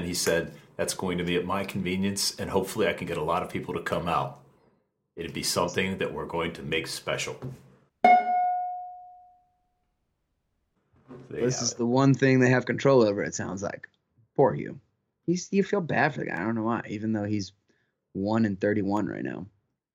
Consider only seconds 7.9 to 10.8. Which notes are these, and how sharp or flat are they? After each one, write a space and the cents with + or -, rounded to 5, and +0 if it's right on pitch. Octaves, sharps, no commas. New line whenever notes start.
F#5 -40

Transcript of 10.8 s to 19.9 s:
There This is it. the one thing they have control over. It sounds like. Poor Hue. He's you feel bad for the guy. I don't know why, even though he's one and thirty-one right now.